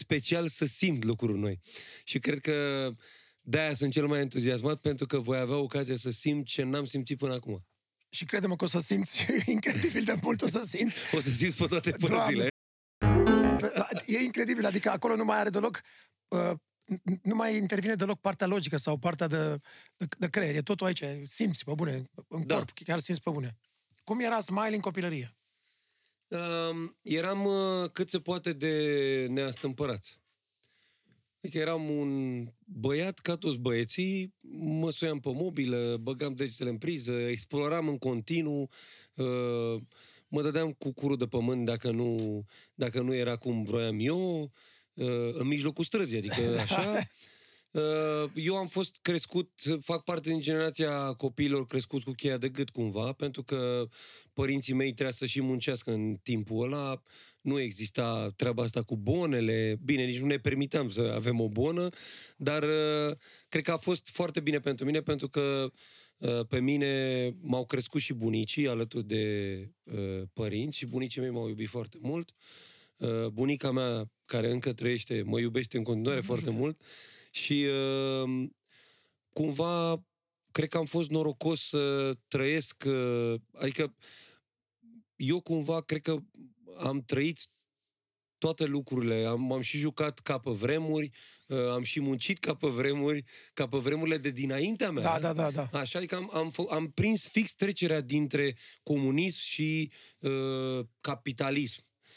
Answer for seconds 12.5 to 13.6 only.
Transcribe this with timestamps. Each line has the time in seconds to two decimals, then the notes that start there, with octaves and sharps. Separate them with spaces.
13.02 B1 G#2
13.15 F4 G4
13.27 A3 C4 G#4
13.44 C#2